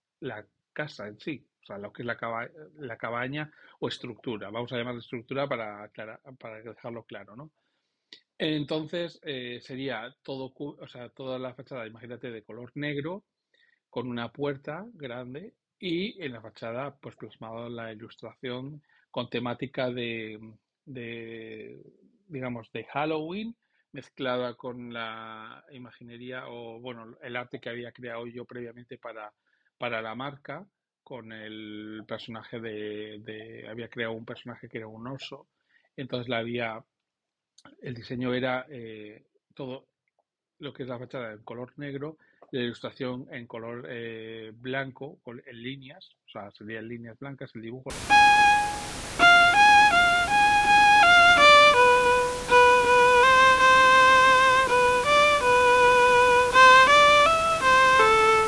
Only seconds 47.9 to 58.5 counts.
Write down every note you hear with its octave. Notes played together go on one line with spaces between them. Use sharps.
G#5
F5
G#5
F5
G#5
G#5
F5
D5
B4
B4
B4
C5
C5
B4
D5
B4
C5
D5
E5
C5
A4